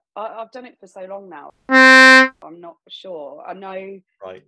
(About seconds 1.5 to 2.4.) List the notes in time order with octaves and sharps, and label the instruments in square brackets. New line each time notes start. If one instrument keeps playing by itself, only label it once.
[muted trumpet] C4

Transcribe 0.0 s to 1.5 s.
I, have done it for so long now.